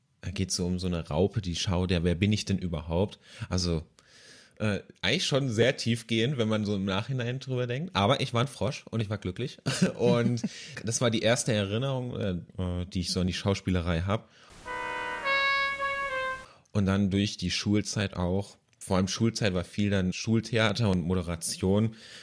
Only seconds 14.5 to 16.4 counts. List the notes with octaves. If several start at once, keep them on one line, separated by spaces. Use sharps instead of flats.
G3 A#3 D#4 B4
C#5
C#5
C5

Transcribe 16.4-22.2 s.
Und dann durch die Schulzeit auch. Vor allem Schulzeit war viel dann Schultheater und Moderation.